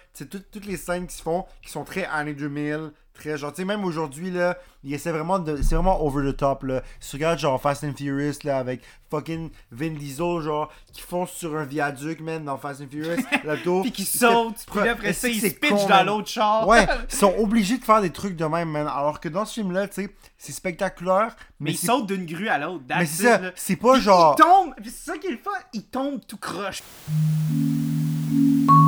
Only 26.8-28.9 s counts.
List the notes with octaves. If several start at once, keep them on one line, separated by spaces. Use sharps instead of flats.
D#3
A#3 C#4
D#3
A#3 C#4
D#3 C#6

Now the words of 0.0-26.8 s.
C'est tout- toutes les scènes qui se font, qui sont très années 2000. Très genre, tu sais, même aujourd'hui, là, il essaie vraiment de. C'est vraiment over the top, là. Si tu regardes, genre, Fast and Furious, là, avec fucking Vin Diesel, genre, qui fonce sur un viaduc, man, dans Fast and Furious, l'auto. Puis qui saute, puis là, après ça, que il c'est se pitch con, dans l'autre char. Ouais, ils sont obligés de faire des trucs de même, man. Alors que dans ce film-là, tu sais, c'est spectaculaire, mais, Mais il c'est saute d'une grue à l'autre. mais c'est ça, c'est pas genre. Il tombe, puis c'est ça qui est le fun, il tombe tout croche.